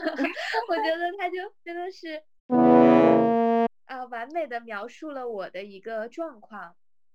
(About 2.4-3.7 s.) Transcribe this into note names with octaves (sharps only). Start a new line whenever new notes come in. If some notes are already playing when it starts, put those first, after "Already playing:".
E2 C#3 E3 B3
A#3